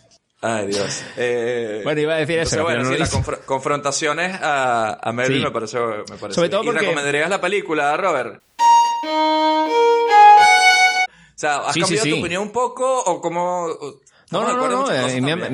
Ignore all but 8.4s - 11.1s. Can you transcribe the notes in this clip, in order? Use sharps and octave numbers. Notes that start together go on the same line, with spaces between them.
A#5
D#4
A#4
G#4
F#5